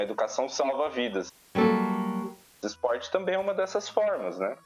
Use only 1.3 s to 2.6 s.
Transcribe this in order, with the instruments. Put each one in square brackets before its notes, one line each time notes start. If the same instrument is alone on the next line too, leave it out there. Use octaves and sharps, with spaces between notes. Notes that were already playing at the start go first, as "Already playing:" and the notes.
[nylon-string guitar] F#3 G3 A#3 A4